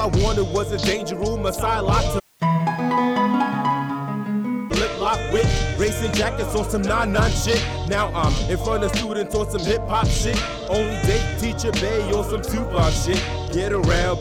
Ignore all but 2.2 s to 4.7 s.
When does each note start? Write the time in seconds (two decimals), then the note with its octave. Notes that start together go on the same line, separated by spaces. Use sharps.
2.42 E3 B5
2.60 E3
2.67 G#5
2.78 B3
2.91 B5
2.98 B3
3.16 G#3 B5
3.34 C#4
3.40 G#5
3.52 C#3
3.65 B5
3.70 C#4
3.89 C#3
4.08 G#3
4.26 G#3
4.44 B3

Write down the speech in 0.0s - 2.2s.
All I wanted was a danger room, a side lock to